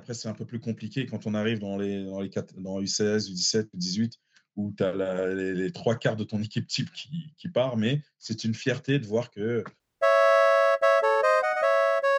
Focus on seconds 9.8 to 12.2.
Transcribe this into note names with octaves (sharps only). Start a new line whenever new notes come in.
C#5 E5
C#5 E5
A4 C#5
C5 D#5
D#5 F#5
D#5
C#5 E5
C#5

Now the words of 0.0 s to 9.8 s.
Après, c'est un peu plus compliqué quand on arrive dans les, dans les dans U16, U17, U18, où tu as les, trois quarts de ton équipe type qui, qui part. Mais c'est une fierté de voir que